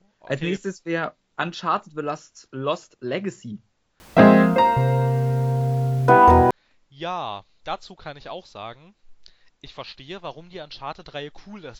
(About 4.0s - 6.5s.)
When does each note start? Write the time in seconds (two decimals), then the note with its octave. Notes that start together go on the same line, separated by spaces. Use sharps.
4.17 F3 G#3 A#3 C4 E5
4.56 C5 A#5
4.76 C3
6.08 G3 B3 E4 B4
6.28 E2 B2 A#4